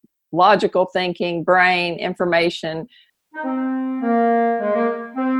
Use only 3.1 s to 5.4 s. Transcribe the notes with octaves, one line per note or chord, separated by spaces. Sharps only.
D#4
C4
A#3
G#3
A#3
C4